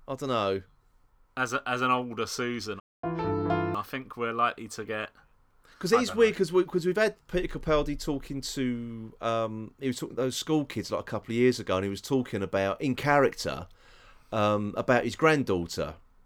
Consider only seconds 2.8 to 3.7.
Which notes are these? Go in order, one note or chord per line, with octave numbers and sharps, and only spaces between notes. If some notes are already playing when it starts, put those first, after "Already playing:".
E3 F4
A4
G2
E3 F4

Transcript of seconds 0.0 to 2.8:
I don't know as a, as an older Susan.